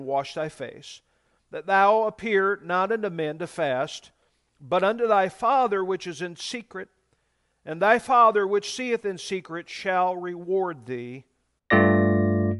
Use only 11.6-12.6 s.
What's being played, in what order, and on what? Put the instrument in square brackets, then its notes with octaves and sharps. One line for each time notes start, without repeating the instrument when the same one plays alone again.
[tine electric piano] G2 A3 F4 D5 A#6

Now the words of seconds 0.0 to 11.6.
wash thy face, that thou appear not unto men to fast, but unto thy Father which is in secret, and thy Father which seeth in secret shall reward thee